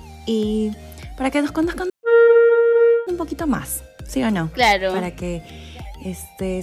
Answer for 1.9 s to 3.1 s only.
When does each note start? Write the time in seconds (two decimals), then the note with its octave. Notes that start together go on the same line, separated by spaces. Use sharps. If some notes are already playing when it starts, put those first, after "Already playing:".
2.06 A#4
2.29 A#4
2.51 A#4
2.74 A#4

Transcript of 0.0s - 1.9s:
y para que nos conozcan